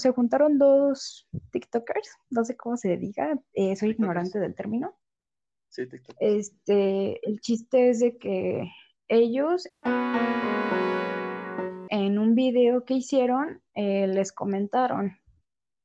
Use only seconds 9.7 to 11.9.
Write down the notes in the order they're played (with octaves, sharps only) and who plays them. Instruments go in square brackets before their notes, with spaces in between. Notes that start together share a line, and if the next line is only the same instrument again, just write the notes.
[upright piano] B3 [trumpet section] C#4 F#4 B4
[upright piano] A#3
G#3
F#3
F#3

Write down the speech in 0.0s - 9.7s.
se juntaron dos TikTokers, no sé cómo se diga, eh, soy TikTokers. ignorante del término. Sí, TikTokers. Este, el chiste es de que ellos